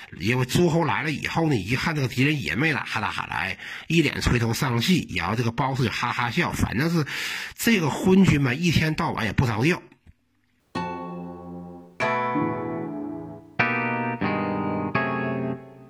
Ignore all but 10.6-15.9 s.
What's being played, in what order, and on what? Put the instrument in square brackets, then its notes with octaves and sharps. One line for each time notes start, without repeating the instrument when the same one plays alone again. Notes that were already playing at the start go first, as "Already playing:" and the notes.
[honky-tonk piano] F2 [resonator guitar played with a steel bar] F#4 A5
[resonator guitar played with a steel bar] B2 A3 B3 [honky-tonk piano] E6 G#6 D7
[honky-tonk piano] E2 A2 D3
[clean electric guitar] B2 A#3 D#4 G4 A4 B4
G2 B2 D#3 G#3
F#2 C3 A3 G#4 C#5